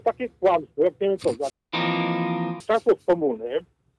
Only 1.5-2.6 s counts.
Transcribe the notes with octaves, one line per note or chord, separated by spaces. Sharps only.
E3 F3 A#3 C4 D#4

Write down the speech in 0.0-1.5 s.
takie kłamstwo, jak nie wiem co, za